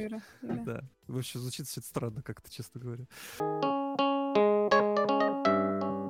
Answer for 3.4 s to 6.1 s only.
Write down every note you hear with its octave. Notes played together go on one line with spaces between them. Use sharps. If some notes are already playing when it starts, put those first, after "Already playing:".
Already playing: D#3 G#4
C#4
C#4
G#3
G#3 C#5
D5
C#4
D#5
G2 E5
C#4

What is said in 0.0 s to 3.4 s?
Жира, да. да. Вообще звучит все это странно как-то, честно говоря.